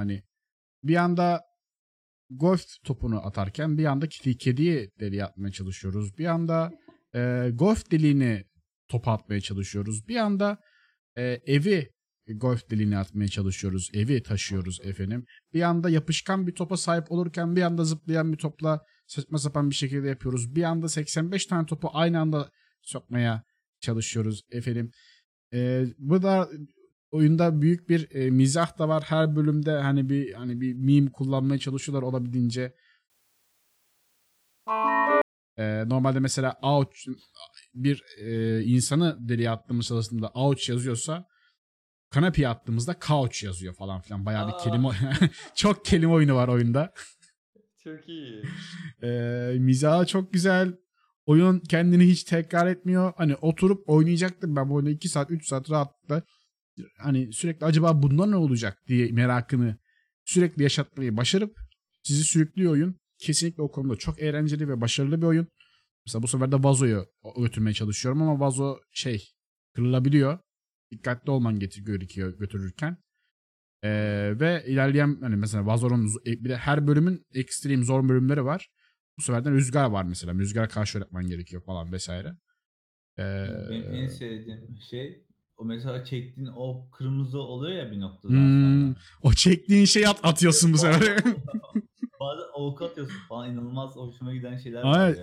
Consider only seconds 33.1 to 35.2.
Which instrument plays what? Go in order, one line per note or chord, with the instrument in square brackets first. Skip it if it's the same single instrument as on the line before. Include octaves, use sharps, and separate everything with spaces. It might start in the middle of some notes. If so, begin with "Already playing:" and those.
[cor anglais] A3 [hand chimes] C6 C#6
[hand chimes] C#4 B5 A#6
[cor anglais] D4 [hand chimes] G#4 D5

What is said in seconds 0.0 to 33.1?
Hani bir anda golf topunu atarken bir anda kedi, kediye deli atmaya çalışıyoruz. Bir anda e, golf deliğini topa atmaya çalışıyoruz. Bir anda e, evi golf deliğine atmaya çalışıyoruz. Evi taşıyoruz efendim. Bir anda yapışkan bir topa sahip olurken bir anda zıplayan bir topla saçma sapan bir şekilde yapıyoruz. Bir anda 85 tane topu aynı anda sokmaya çalışıyoruz efendim. Ee, bu da oyunda büyük bir e, mizah da var. Her bölümde hani bir hani bir meme kullanmaya çalışıyorlar olabildiğince.